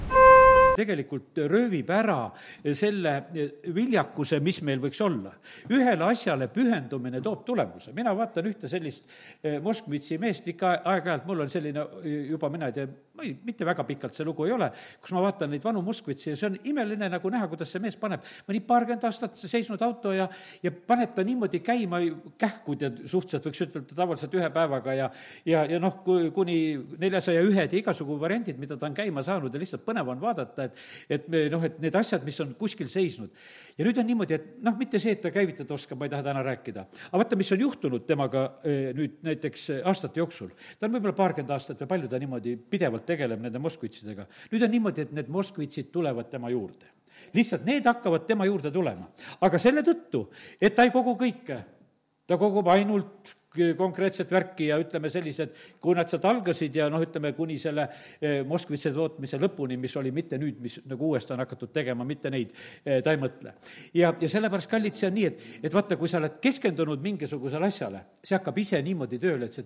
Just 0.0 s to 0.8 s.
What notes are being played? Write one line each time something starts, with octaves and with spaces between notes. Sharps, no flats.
C5